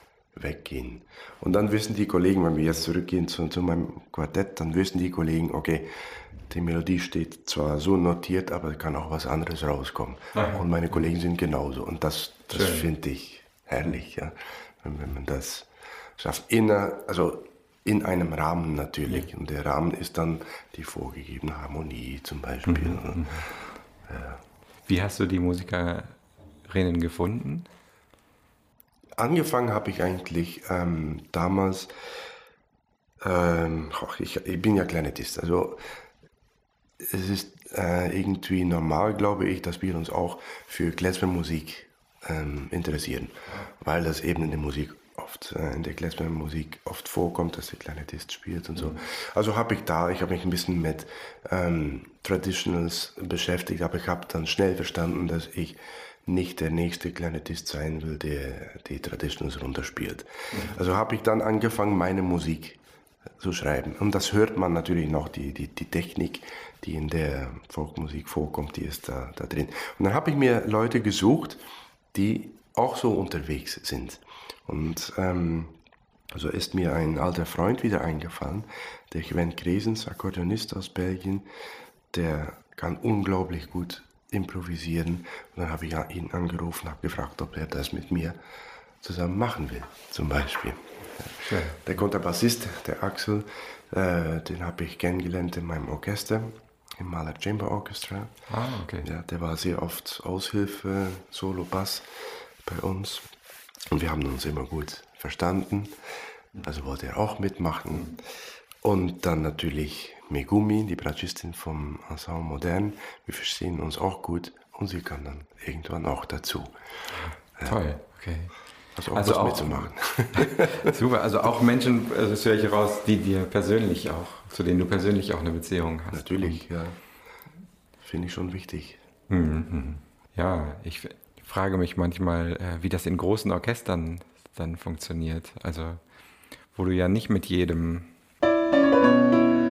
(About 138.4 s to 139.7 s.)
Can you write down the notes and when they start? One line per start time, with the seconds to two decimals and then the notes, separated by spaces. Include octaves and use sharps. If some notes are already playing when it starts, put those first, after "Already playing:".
138.43 E4 D5
138.72 C#4 D5
138.83 C#5
138.92 B4
139.02 B2 C#5
139.32 E4